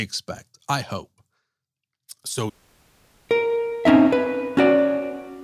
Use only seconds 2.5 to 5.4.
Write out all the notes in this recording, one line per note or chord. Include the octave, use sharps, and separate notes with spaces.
A#4
C4 C#4 D#4 E5
B4
C#4 F#4 D5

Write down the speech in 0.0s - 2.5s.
expect. I hope. So,